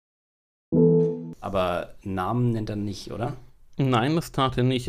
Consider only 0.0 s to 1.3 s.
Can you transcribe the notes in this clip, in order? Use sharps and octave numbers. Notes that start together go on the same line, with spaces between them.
E3 B3 E4 A4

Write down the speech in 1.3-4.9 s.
Aber Namen nennt er nicht, oder? Nein, das tat er nicht.